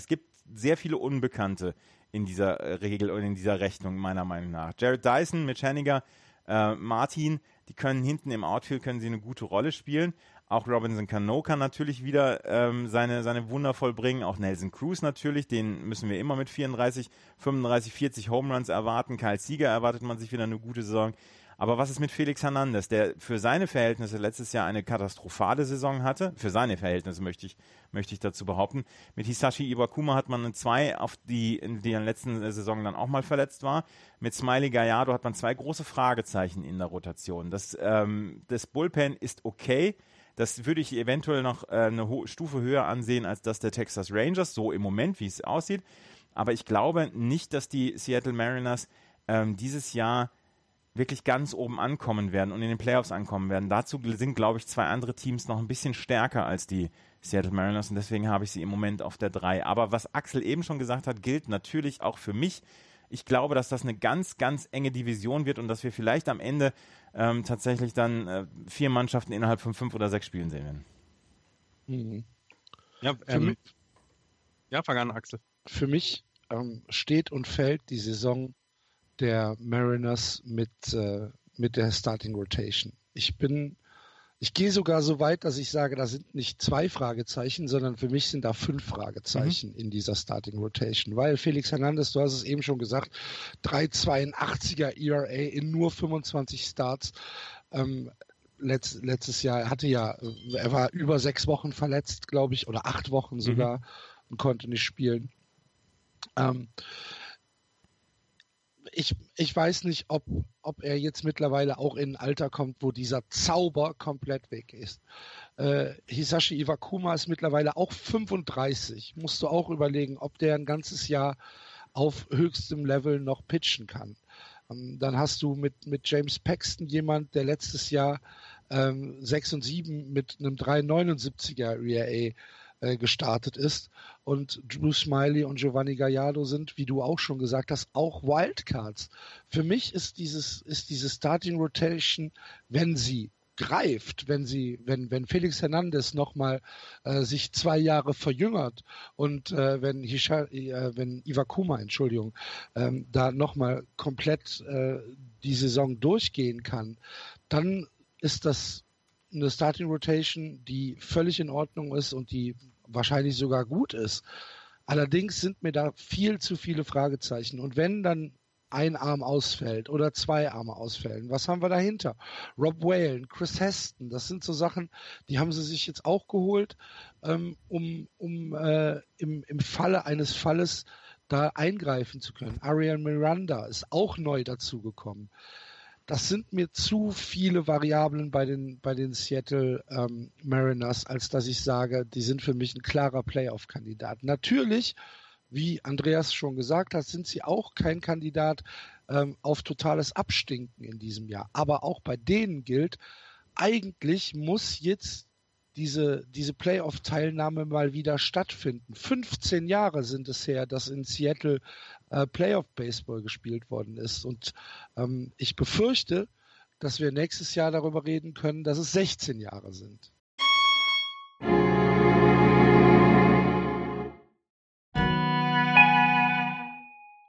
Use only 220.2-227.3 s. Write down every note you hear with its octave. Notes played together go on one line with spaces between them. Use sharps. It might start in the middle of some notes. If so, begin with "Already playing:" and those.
C#6
D2 C3 F#3 F4 F#4 G#4
D#3 F#3 B3
G#5 D#7